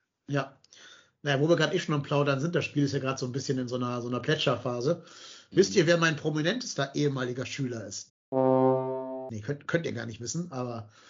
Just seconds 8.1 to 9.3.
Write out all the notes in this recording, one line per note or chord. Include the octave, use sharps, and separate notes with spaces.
C3